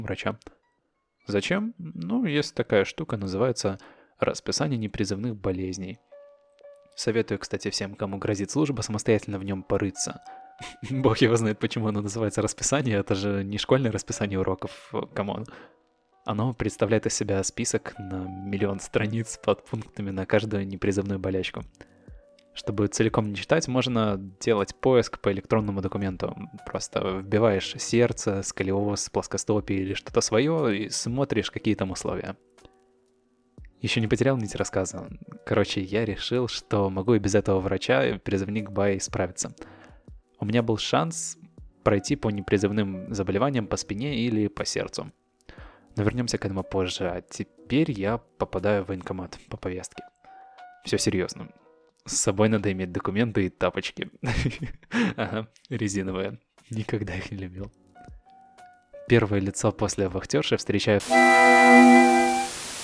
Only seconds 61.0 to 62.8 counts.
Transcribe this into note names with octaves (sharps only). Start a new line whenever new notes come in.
B3 F4 E5 G5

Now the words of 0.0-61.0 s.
врачам. Зачем? Ну, есть такая штука, называется расписание непризывных болезней. Советую, кстати, всем, кому грозит служба, самостоятельно в нем порыться– Бог его знает, почему оно называется расписание. Это же не школьное расписание уроков, come on. Оно представляет из себя список на миллион страниц под пунктами на каждую непризывную болячку. Чтобы целиком не читать, можно делать поиск по электронному документу. Просто вбиваешь сердце, сколиоз, плоскостопие или что-то свое и смотришь, какие там условия. Еще не потерял нить рассказа. Короче, я решил, что могу и без этого врача призывник Бай справиться– у меня был шанс пройти по непризывным заболеваниям по спине или по сердцу. Но вернемся к этому позже. А теперь я попадаю в военкомат по повестке. Все серьезно. С собой надо иметь документы и тапочки. Ага, резиновые. Никогда их не любил. Первое лицо после вахтерши встречаю